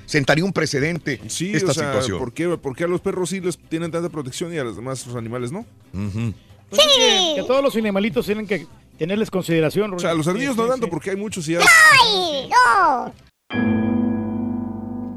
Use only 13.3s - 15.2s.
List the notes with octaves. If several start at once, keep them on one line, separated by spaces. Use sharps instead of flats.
G1 A2 B3 G#6 D7 G7